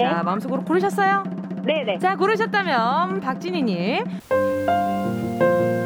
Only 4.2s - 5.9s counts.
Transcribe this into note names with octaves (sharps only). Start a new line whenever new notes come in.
G2 C5
G2
G2 F5
G3
A#2
A#2
F3 C5
A#2